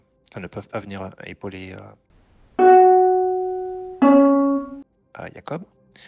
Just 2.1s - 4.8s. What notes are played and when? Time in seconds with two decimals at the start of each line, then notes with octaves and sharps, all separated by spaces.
2.59 F#4
4.02 C#4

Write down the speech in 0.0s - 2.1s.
enfin ne peuvent pas venir épauler euh,